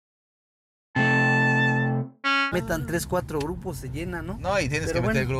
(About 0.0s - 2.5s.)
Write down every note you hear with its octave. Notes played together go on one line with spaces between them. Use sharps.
C3 A3 A5
C#4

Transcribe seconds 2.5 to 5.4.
metan tres, cuatro grupos se llena, ¿no? No, y tienes Pero que meter bueno.